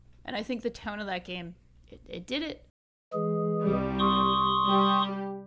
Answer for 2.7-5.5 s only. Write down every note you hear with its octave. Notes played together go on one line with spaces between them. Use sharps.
E3 G#3 G#4
C2 G3
C6 C#6 D#6
G3 G4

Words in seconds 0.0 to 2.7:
and I think the tone of that game, it, it did it.